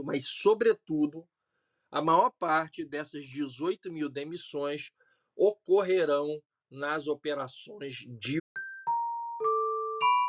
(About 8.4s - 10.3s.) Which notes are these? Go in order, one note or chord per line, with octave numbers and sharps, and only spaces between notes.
G6
A#5
A4 D6
B5 C#6 D7 F7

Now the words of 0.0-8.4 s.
mas, sobretudo, a maior parte dessas 18 mil demissões ocorrerão nas operações de